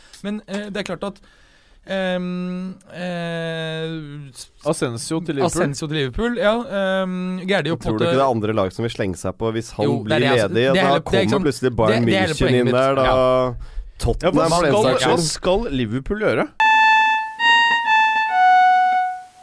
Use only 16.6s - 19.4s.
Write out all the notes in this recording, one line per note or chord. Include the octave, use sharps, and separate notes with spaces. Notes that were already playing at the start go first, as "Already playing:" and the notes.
Already playing: A5
A#5
A5
F#5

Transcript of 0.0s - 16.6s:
Men uh, det er klart at ehm, uh, Ascencio til Liverpool. Ascencio til Liverpool, ja. Um, Gerdi jo Tror du ikke det er andre lag som vil slenge seg på hvis han Jo, blir det, altså. ledig? Det da hele- det er kommer liksom- plutselig Bayern er München inn der, da. Ja, Tottenham hva, skal, hva skal Liverpool gjøre?